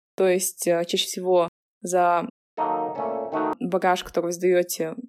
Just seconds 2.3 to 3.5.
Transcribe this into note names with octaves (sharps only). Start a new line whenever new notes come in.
D#3 F#3 A#3 D#4 A4
A#2 A3 C#4 A4
D#3 A3 D#4 F#4